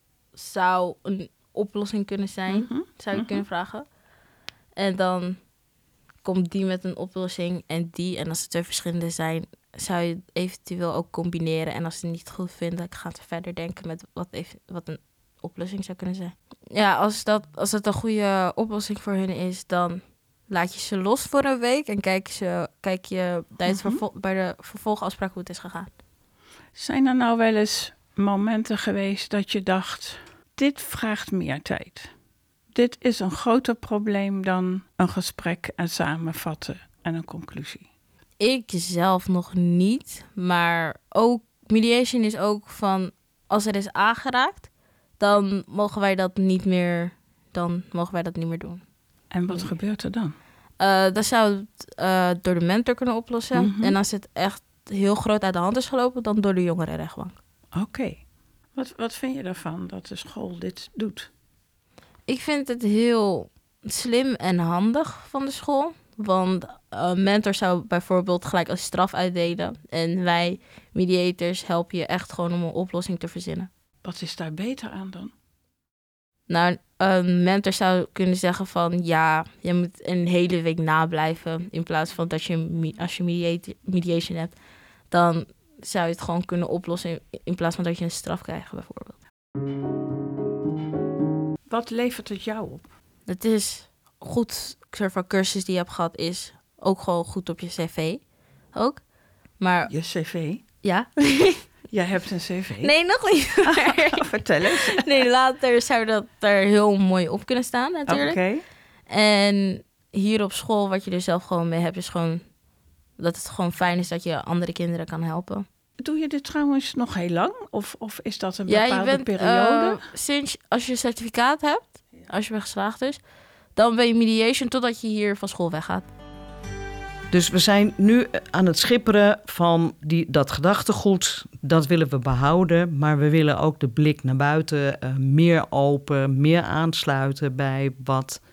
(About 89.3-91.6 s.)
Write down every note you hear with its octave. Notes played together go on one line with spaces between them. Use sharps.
C#3
G#3 D#4 F#4
C#3
G#3 D#4 F#4
D#3
G#3 C#4 F#4
D#3